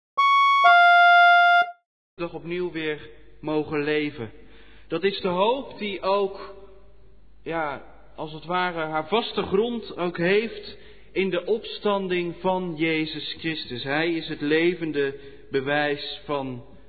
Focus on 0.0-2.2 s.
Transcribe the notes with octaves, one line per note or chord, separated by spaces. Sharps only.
C#6
F5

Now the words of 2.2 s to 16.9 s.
dag opnieuw weer mogen leven. Dat is de hoop die ook, ja, als het ware haar vaste grond ook heeft in de opstanding van Jezus Christus. Hij is het levende bewijs van